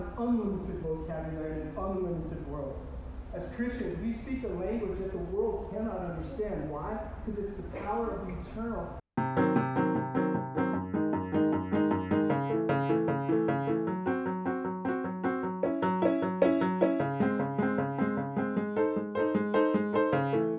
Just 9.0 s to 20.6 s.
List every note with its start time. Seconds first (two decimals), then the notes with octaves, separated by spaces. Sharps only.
9.17 C3
9.37 D#3 F#3 C4
9.56 C3
9.76 D#3 F#3 C4
9.95 C3
10.15 D#3 F#3 C4
10.34 C3
10.55 D#3 F#3 C4
10.73 F#2
10.94 D#3 G#3 D#4
11.13 F#2
11.32 D#3 G#3 D#4
11.53 F#2
11.71 D#3 G#3 D#4
11.91 F#2
12.11 D#3 G#3 D#4
12.30 C#3
12.50 E3 A3
12.69 C#3
12.89 E3 A3
13.08 C#3
13.29 E3 A3
13.48 C#3
13.67 E3 A3
13.87 F#3
14.06 C4 F#4
14.26 F#3
14.45 C4 F#4
14.64 F#3
14.85 C4 F#4
15.04 F#3
15.23 C4 F#4
15.43 F#3
15.63 C#4 E4
15.82 F#3
16.02 C#4 E4
16.22 F#3
16.42 C#4 E4
16.61 F#3
16.81 C#4 E4
17.00 C#3
17.20 G#3 C4
17.39 C#3
17.58 G#3 C4
17.78 C#3
17.98 G#3 C4
18.17 C#3
18.36 G#3 C4
18.57 G#3
18.76 D#4 A4 C5
18.96 G#3
19.15 D#4 A4 C5
19.35 G#3
19.54 D#4 A4 C5
19.74 G#3
19.93 D#4 A4 C5
20.13 C#3
20.33 E3 A3